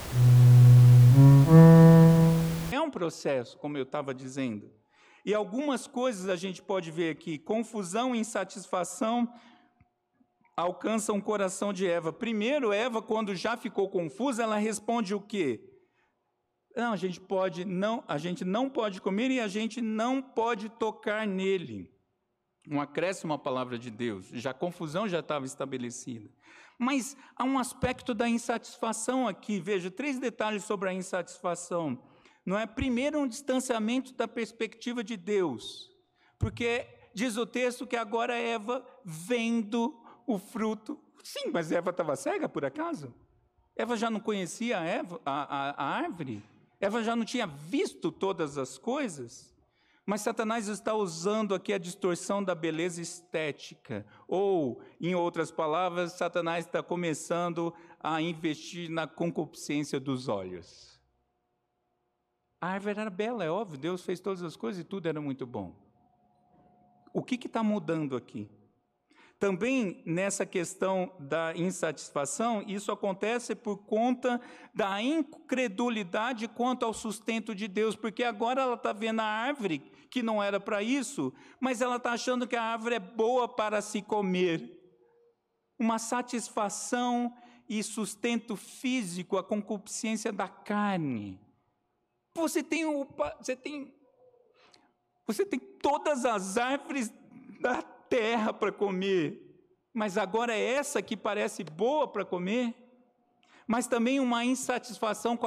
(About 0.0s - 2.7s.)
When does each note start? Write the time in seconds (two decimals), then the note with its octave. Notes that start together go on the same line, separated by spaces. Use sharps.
0.12 B2
1.14 C#3
1.47 E3